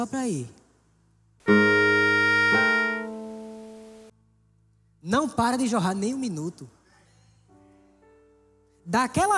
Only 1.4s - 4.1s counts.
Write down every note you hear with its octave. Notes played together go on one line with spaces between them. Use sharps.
G#2 A#4
A3 C5 G5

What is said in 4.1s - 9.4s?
Não para de jorrar nem um minuto. Daquela